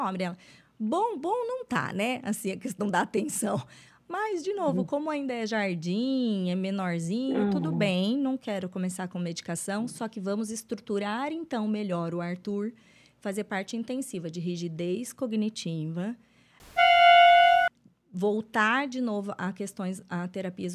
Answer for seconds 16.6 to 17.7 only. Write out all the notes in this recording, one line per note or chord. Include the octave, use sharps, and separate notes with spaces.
F5 F#5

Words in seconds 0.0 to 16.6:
ó, oh, Mariela, bom, bom não tá, né, assim, a questão da atenção, mas, de novo, uhum. como ainda é jardim, é menorzinho, uhum. tudo bem, não quero começar com medicação, só que vamos estruturar então melhor o Arthur, fazer parte intensiva de rigidez cognitiva,